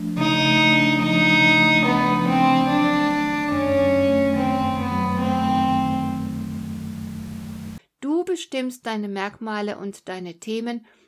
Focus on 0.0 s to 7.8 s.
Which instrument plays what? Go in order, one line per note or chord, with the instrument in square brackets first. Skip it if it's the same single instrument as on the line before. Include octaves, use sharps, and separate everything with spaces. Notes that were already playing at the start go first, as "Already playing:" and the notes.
Already playing: [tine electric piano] F3 A3 D4
[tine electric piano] C#3 [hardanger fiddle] D#4
[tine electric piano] A3
D4
[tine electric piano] F3 [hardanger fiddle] D#4
[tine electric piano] C#3
A3
[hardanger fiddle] B3 [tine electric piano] D4
[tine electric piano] F3
[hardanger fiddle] C4
[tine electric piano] C#3
[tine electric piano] F#3 [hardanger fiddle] D4
[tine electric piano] A3
D#3
[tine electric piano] F#2 [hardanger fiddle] C#4
[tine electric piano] F#3
A3
[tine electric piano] D#3 [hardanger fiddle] C4
[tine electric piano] F#2
[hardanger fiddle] B3
[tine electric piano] F#3
[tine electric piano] A3 [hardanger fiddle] C4
[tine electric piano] D#3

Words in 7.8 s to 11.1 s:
Du bestimmst deine Merkmale und deine Themen,